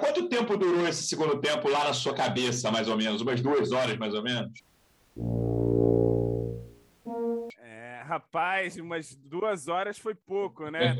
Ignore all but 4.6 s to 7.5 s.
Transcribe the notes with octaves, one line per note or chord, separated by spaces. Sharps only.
A#1
A#3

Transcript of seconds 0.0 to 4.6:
Quanto tempo durou esse segundo tempo lá na sua cabeça, mais ou menos? Umas duas horas, mais ou menos?